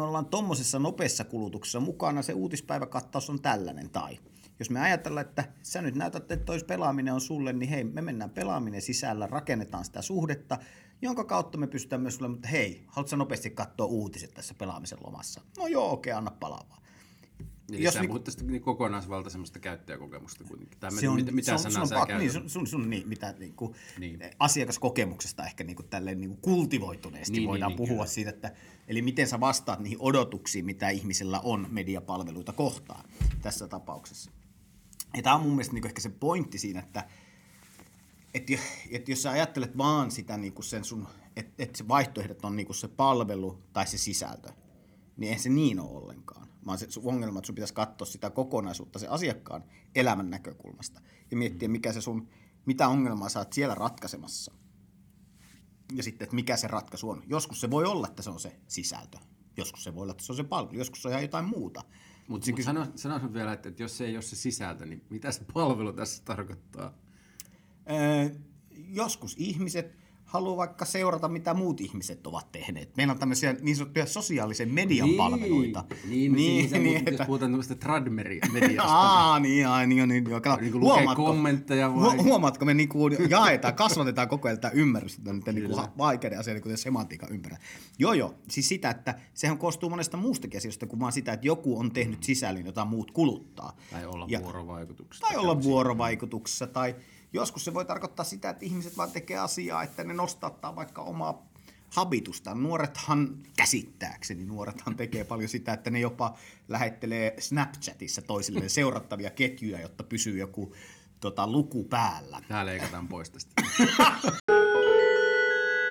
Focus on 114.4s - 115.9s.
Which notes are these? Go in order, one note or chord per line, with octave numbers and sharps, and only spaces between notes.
G#4 F#6
F#6
B4
A4 F#7
B6
F#6
F#6
G#6
G#6